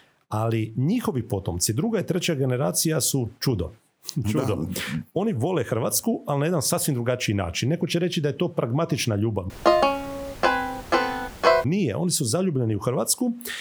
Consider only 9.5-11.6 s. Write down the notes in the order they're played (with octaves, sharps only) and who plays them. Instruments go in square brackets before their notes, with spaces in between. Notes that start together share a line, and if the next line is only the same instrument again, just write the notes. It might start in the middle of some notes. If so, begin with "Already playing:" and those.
[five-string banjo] F4 D#5
C#4
C4 B4 G#5
B3 C4 A4 B4
F#4 B4 C5 E5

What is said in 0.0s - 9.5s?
ali njihovi potomci, druga i treća generacija su čudo. Čudo. Oni vole Hrvatsku, ali na jedan sasvim drugačiji način. Neko će reći da je to pragmatična ljubav.